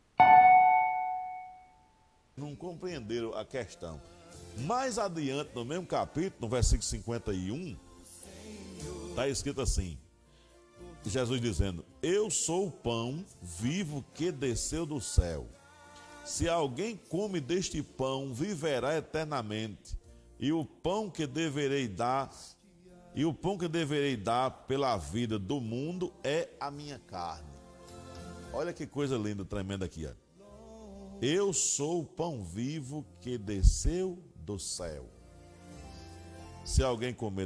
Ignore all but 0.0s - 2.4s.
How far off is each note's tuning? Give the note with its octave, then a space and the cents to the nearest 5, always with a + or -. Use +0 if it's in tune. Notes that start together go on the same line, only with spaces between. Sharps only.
F#5 +0 A5 +0